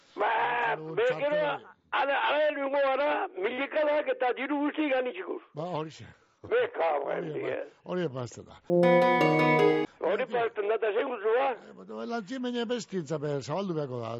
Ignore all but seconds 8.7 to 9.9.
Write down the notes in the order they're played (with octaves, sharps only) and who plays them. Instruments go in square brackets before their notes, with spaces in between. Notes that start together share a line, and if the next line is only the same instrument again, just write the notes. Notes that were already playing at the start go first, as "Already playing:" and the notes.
Already playing: [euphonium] F3
[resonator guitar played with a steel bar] B3
B3
[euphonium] D#3 [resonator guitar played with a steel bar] C#5
[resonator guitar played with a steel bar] B3
G#4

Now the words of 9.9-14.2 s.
Hori parten data segun zua. Baina, Lantzimene bestintza, be, zabaldu beharko da.